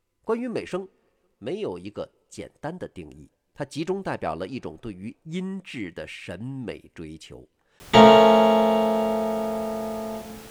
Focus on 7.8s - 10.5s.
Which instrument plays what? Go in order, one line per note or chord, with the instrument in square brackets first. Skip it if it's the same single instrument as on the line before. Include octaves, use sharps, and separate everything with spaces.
[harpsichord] F3 A3 C#4 A#4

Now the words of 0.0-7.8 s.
关于美声，没有一个简单的定义，它集中代表了一种对于音质的审美追求。